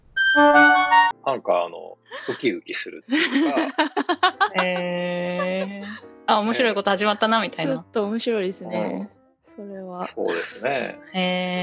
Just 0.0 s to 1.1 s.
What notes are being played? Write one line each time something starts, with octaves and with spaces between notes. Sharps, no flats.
G6
D4
F#5
C#6
A#5